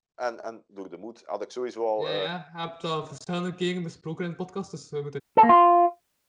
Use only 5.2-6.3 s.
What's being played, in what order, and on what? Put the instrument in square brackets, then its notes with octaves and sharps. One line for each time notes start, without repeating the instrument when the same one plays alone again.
[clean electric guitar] A4
A#3
F4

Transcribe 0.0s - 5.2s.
En, en door de moed had ik sowieso al... Ja, eh, ja, je hebt dat verschillende keren besproken in de podcast, dus we moeten